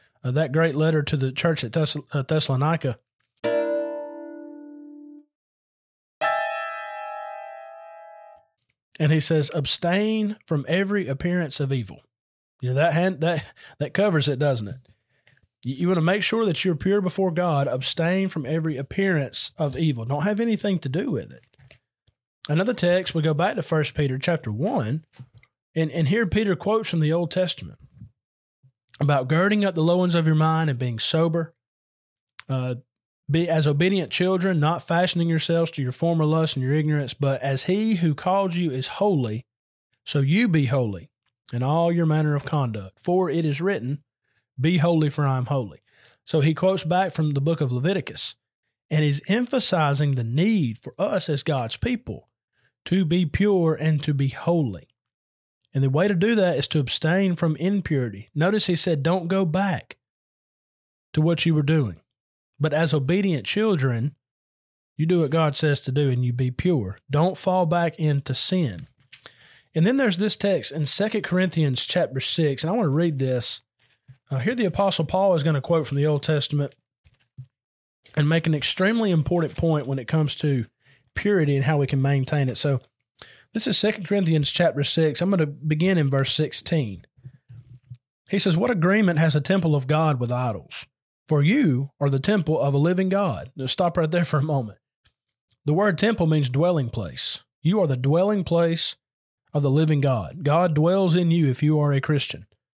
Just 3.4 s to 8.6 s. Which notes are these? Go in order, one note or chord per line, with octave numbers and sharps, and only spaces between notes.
D4 E4 A#4
D#5 E5 G5 G#5 E6 A6